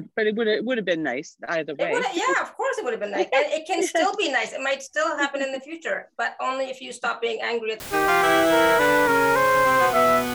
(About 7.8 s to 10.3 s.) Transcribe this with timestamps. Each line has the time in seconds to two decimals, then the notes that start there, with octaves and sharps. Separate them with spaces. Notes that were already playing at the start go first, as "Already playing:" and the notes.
7.93 D#3 D#4 G4
8.07 F3 F4
8.21 E3 E4
8.51 A#4
8.79 D3 D4 B4
9.07 C#3 C#4 A#4
9.36 C5
9.65 C3 C4
9.79 B2 B3
9.93 B2 B3 E5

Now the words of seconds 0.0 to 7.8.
but but it would it would have been nice either way. Yeah, of course it would have been nice, and it can still be nice. It might still happen in the future, but only if you stop being angry at